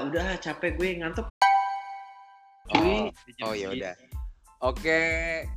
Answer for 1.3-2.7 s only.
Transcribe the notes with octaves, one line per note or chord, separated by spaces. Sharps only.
G5 B5 C#7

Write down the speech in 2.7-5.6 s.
cuy. Oh ya udah. Oke